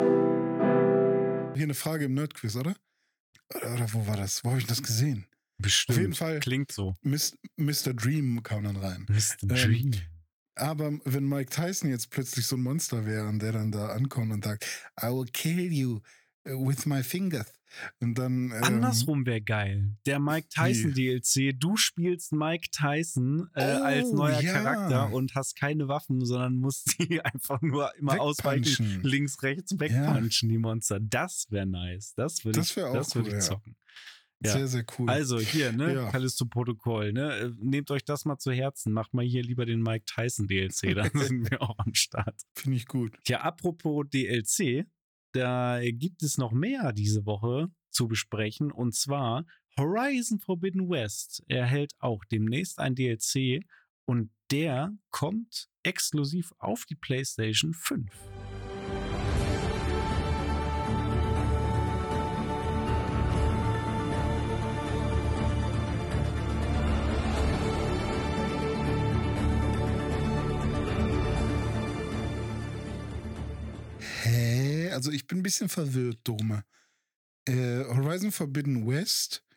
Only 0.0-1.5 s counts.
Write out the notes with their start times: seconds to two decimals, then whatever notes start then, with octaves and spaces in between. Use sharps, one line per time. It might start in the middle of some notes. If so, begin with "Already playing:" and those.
Already playing: C3 E3 G3 B3 E4
0.60 C3 E3 G3 B3 E4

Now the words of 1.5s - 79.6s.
hier eine Frage im Nerdquiz, oder? Oder, oder wo war das? Wo habe ich das gesehen? Bestimmt. Auf jeden Fall. Klingt so. Mis Mr. Dream kam dann rein. Mr. Ähm, Dream. Aber wenn Mike Tyson jetzt plötzlich so ein Monster wäre und der dann da ankommt und sagt, I will kill you with my fingers. Und dann. Ähm, Andersrum wäre geil. Der Mike Tyson DLC. Du spielst Mike Tyson äh, Oh, als neuer ja. Charakter und hast keine Waffen, sondern musst die einfach nur immer ausweichen, links, rechts, wegpunchen, die Monster. Das wäre nice. Das würde Das ich, wär das cool, ich ja. zocken. Ja. Sehr, sehr cool. Also hier, ne, Ja. Callisto-Protokoll, ne, äh, nehmt euch das mal zu Herzen. Macht mal hier lieber den Mike Tyson DLC, dann sind wir auch am Start. Finde ich gut. Ja, apropos DLC, da gibt es noch mehr diese Woche zu besprechen und zwar Horizon Forbidden West erhält auch demnächst ein DLC und der kommt exklusiv auf die PlayStation 5. Also ich bin ein bisschen verwirrt, Dome. Äh, Horizon Forbidden West